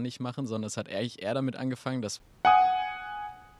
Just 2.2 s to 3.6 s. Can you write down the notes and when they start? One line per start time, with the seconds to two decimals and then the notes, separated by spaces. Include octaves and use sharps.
2.45 F#5 G#5 D#6